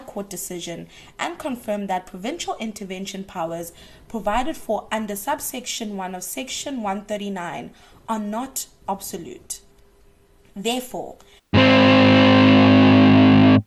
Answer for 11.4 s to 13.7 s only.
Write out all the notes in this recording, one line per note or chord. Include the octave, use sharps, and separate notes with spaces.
G#2 C4